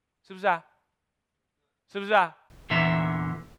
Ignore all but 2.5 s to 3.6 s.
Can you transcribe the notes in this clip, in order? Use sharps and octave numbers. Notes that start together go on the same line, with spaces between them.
E2 A#2 D3 E3 E5 A#5